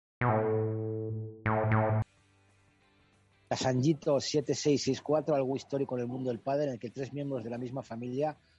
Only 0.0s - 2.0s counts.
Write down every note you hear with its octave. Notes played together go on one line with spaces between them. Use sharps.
B2
A2
A2
A2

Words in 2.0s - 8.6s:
A Sanjito 7664, algo histórico en el mundo del pádel, en el que tres miembros de la misma familia